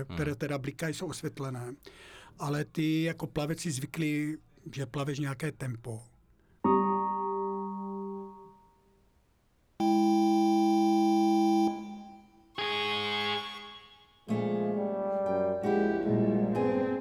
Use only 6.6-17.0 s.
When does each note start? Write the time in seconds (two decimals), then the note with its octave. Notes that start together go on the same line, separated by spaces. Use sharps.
6.64 G3 A#5 C#6 D#6
9.80 G#3 E4 G5
12.59 G#2 G#4 C#6
14.28 A#2 F3 G#3 A3 C#4
14.76 G3
15.26 F#2 G5
15.63 A#1 G#3 E4 F#4 G4
16.05 A#2 G3 G#3
16.55 G2 B3 C4 G#4